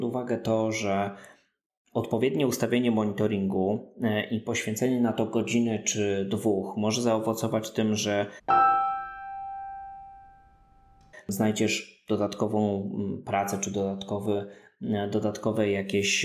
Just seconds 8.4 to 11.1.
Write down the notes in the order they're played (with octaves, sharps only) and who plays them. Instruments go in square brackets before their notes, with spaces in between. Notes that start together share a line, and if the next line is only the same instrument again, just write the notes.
[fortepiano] G5 E6